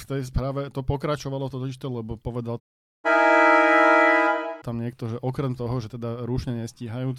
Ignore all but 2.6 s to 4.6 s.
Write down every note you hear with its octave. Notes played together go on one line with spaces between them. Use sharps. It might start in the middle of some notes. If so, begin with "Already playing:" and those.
D#4 E4 A#4 E5 G#5 B5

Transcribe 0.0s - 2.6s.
tej správe, to pokračovalo to totižto, lebo povedal